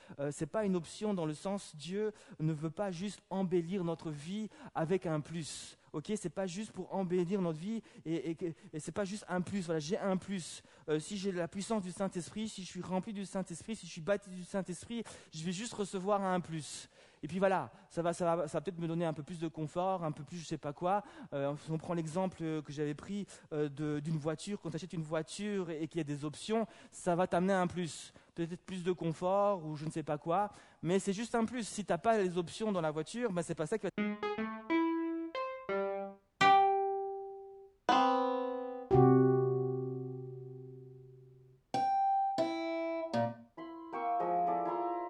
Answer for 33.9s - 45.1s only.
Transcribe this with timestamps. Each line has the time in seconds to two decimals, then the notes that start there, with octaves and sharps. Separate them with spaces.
33.98 G#3
34.23 G#4
34.38 A3
34.70 E4
35.35 C5
35.69 G3
36.41 G4
37.89 B3 C4
38.91 C3 F#4 G4
41.74 G5
42.38 E4
43.13 A#2
43.57 E4 B5 C6
43.92 A#3 G5 C#6 E6
44.20 F3 G#3 D#5
44.47 E4 G#4 A4 D5
44.65 E4 F4 A#5 C6